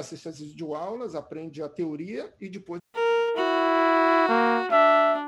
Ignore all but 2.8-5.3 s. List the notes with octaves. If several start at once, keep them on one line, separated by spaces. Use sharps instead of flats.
A#4
E4 F#4
A#3
D4 E5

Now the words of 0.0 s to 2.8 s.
assiste as videoaulas, aprende a teoria e depois